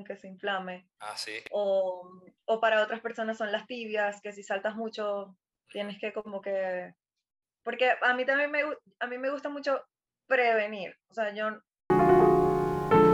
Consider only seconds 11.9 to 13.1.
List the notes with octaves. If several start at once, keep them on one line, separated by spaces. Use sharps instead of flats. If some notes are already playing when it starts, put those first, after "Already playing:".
Already playing: D3 F3 G#3 F#4 G#4
F4
F#4
G#4
D3 F3 G#3 A4